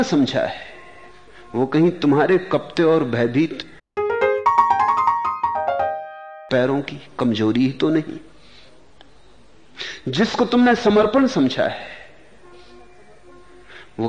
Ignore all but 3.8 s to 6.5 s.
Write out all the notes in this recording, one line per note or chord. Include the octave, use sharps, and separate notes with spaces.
G#4
A#4
G#4 C5
A#5 C#6
A#5 C#6
G5 A#5
G#5 C6
A#5 C#6
C6 D#6
A#5 C#6
C6 D#6
A#5 C#6
D#5 G5
C#5 F5
D#5 G5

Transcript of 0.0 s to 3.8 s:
समझा है, वो कहीं तुम्हारे कपते और भयभीत